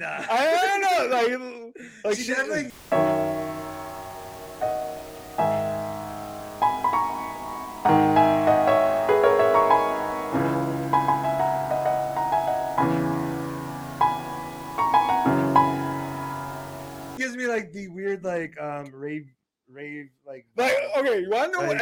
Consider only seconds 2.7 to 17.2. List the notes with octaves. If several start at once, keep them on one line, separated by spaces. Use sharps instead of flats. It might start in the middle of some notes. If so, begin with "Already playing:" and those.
F#2 D#3 C#5 E5
D#5 F#5
G#2 D#3 E5 G#5
G#5 B5
B5
A#5 C#6
G#2 D#3 F#5 A#5
E5 G#5
D#5 F#5
C#5 E5
G#4 B4
A#4 C#5
C#5 E5
A#5 C#6
G#5 B5
C#2 C#3 E3
G#5 B5
G#5 B5
E5 G#5
F#5 A#5
D#5 F#5
D#5 F#5
F#5 A#5
E5 G#5
D#5 F#5
E2 C#3 E3 G#5 B5
G#5 B5
A#5 C#6
G#5 B5
F#5 A#5
F#2 C#3 E3
G#5 B5